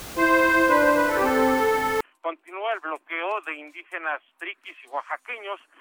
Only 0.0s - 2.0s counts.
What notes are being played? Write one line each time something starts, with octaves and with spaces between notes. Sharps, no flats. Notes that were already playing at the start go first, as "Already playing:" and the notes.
E4 C5
D4 B4
C5
B4
A4
G4
C4 A4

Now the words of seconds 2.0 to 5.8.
Continúa el bloqueo de indígenas triquis y oaxaqueños,